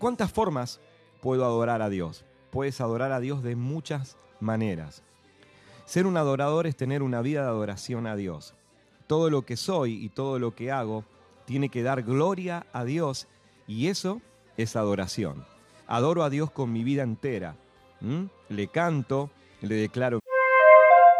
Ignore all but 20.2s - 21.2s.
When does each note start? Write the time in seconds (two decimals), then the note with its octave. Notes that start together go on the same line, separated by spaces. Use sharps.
20.28 C5
20.59 D#5
20.90 F5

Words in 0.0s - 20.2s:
cuántas formas puedo adorar a Dios? Puedes adorar a Dios de muchas maneras. Ser un adorador es tener una vida de adoración a Dios. Todo lo que soy y todo lo que hago tiene que dar gloria a Dios y eso es adoración. Adoro a Dios con mi vida entera. Le canto, le declaro